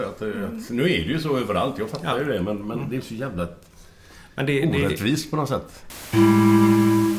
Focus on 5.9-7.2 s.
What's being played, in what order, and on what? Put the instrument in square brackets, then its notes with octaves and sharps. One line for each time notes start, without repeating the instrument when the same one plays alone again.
[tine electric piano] A2 [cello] G3 G#3 [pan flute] E4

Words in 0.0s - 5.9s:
Att, eh, att, nu är det ju så överallt. Jag fattar Ja. ju det. Men, men det är så jävla Men det, det, orättvist på något sätt.